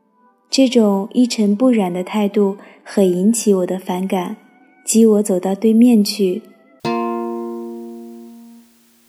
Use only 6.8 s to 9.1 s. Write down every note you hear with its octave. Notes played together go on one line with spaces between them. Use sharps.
A#3 F4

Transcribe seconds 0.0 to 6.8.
这种一尘不染的态度很引起我的反感，激我走到对面去。